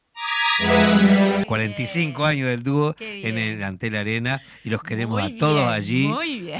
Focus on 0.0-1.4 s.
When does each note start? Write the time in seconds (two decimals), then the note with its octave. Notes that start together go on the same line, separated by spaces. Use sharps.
0.13 A#5 D6 D#6 G#6 B6
0.58 F2 G#3 B4 E5 F#5 B6
0.88 G3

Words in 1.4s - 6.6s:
Qué 45 bien. años del dúo en el Antel Arena y los queremos Muy a todos bien, allí. muy bien.